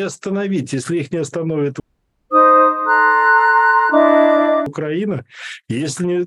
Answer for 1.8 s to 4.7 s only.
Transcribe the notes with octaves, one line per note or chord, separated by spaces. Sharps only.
D#4 C5 D#6
A4 A#5 C6 F#6
D4 E4 D#5 D6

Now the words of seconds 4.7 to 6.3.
Украина, если